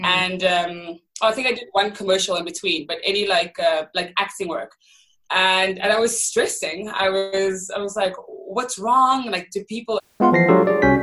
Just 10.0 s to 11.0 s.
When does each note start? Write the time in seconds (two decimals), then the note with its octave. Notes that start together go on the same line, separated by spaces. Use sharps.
10.20 G#3 B3 F4 F#5 C6
10.32 E3 F3 A#6 C7
10.48 F#3 G#3 D4 F4 G4 A4
10.67 G#4 D5
10.82 C2 C#4 F#4 G6 B6